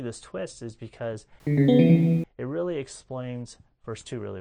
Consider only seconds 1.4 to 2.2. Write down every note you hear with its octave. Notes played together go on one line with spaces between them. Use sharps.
D3
C#3
B3
E3
E3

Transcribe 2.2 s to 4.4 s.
it really explains verse 2 really